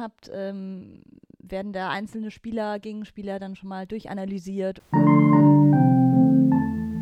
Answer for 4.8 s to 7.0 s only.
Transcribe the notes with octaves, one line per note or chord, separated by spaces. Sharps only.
D3 F3 A3 D4 A#5
C6
C6
D3 G3 D4 A#5
C3 F3 C4 G5
D3 F3 A3 C4
E2 E3 A3 A5